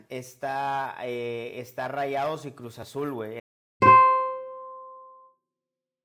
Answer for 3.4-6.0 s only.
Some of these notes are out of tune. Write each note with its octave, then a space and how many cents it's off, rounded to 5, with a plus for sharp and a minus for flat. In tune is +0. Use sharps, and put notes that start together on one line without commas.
C5 -5